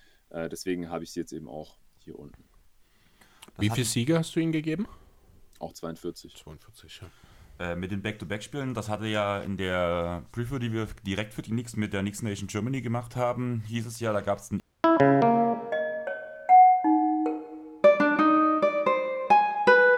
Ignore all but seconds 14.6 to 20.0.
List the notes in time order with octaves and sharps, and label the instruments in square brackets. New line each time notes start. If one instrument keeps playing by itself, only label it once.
[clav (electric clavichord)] E4
C#3
A#3
[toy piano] D#5
C#5
F#5
D#4
A#4
[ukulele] D5
D4
D#4
D5
C5
G#5
B4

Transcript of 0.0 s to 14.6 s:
Äh, deswegen habe ich sie jetzt eben auch hier unten. Wie viele Siege hast du ihm gegeben? Auch 42. 42, ja. Äh, mit den Back-to-Back-Spielen, das hatte ja in der Preview, die wir direkt für die Knicks mit der Knicks Nation Germany gemacht haben, hieß es ja, da gab es ein